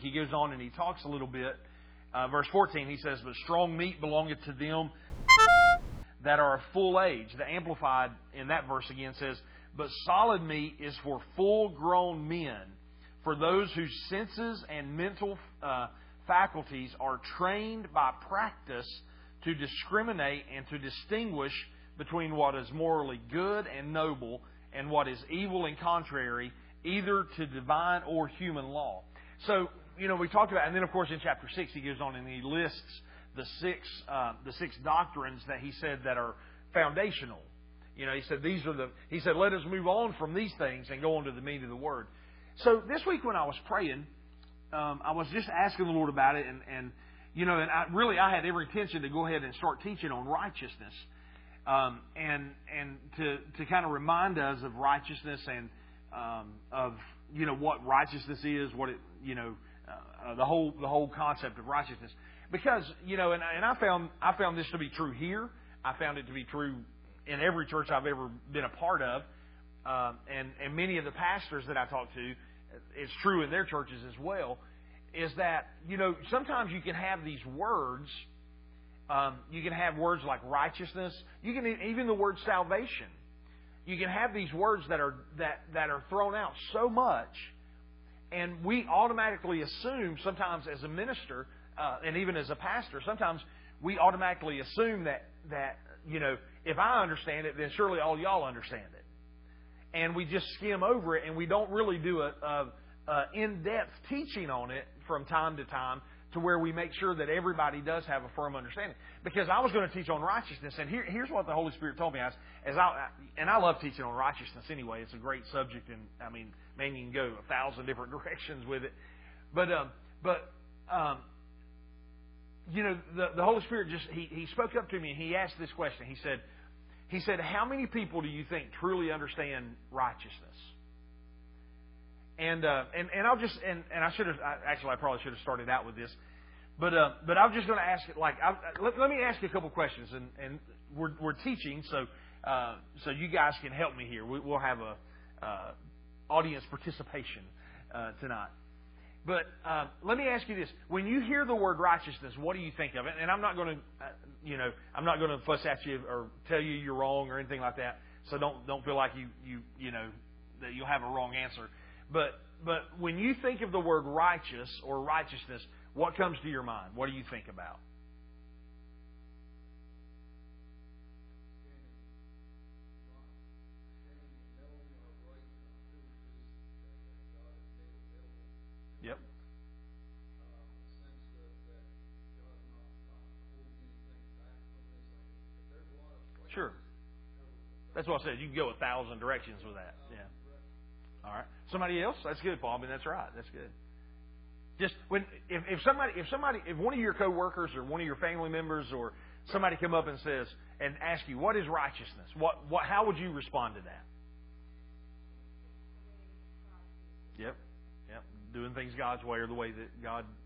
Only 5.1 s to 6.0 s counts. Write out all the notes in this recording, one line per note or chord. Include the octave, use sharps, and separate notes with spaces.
C6
A4
F5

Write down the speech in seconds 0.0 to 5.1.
He goes on and he talks a little bit. Uh, verse 14, he says, But strong meat belongeth to them